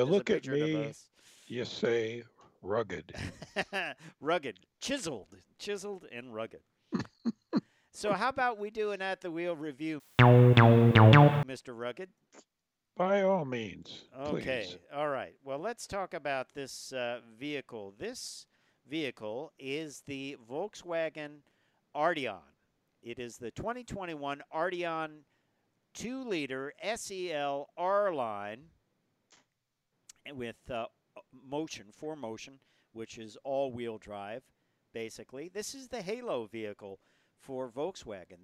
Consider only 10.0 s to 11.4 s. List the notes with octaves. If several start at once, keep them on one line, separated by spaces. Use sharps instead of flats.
B2
A#2
A2
D3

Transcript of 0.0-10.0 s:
look at me, you say rugged. rugged, chiseled, chiseled, and rugged. so, how about we do an at the wheel review,